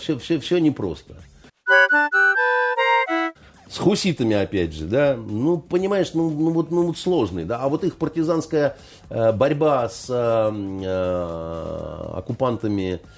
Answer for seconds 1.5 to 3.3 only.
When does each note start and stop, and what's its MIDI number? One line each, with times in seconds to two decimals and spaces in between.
1.68 1.84 67
1.68 1.84 73
1.68 1.84 83
1.68 1.84 90
1.90 2.05 62
1.90 2.05 81
1.90 2.05 90
2.12 2.33 67
2.12 2.33 88
2.12 2.33 90
2.35 2.72 71
2.35 2.72 81
2.35 2.72 91
2.76 3.02 70
2.76 3.02 72
2.76 3.02 82
3.06 3.26 64
3.06 3.26 76
3.06 3.26 78